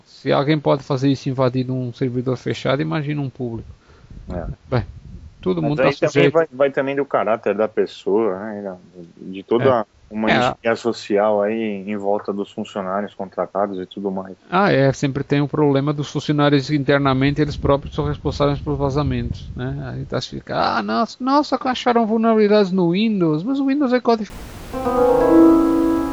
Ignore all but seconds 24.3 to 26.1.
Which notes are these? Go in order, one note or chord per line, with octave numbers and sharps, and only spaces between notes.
C4
B3
C#4
D#3
E4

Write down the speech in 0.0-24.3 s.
se alguém pode fazer isso invadindo um servidor fechado, imagina um público. É. Bem, Todo Mas mundo aí tá também vai, vai, também do caráter da pessoa, né? de toda é. uma é. engenharia social aí em volta dos funcionários contratados e tudo mais. Ah, é, sempre tem o problema dos funcionários internamente, eles próprios são responsáveis por vazamentos, né? Aí tá fica, ah, nossa, nossa, acharam vulnerabilidades no Windows, mas o Windows é código